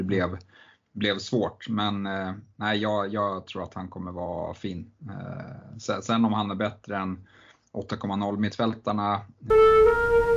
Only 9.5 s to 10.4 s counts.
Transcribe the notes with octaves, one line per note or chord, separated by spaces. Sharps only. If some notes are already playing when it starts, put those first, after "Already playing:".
Already playing: A4
A#4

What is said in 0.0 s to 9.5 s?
det blev, blev svårt. Men nej, jag, jag tror att han kommer vara fin. Sen om han är bättre än 8,0 mittfältarna,